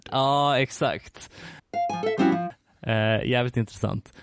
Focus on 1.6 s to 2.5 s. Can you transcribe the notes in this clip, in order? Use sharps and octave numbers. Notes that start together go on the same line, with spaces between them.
F5
F3 G#5
A4 E5
F3 G3 C4 C#4 E4 F#4
F3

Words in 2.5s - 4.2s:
Eh, jävligt intressant.